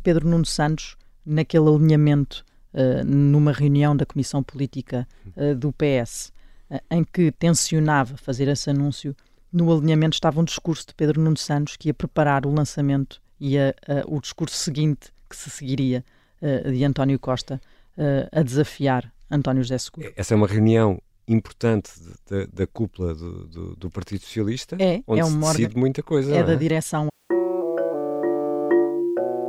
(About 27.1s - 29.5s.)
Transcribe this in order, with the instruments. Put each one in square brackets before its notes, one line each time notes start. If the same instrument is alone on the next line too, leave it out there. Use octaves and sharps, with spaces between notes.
[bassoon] F#3 [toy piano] F4
[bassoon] E3
[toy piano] C#5
[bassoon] D3
[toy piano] F4
F4
[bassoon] B2 [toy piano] C#5